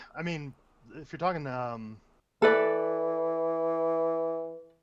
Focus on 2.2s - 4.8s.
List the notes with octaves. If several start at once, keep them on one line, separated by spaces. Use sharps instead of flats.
E3 A4 B4 D5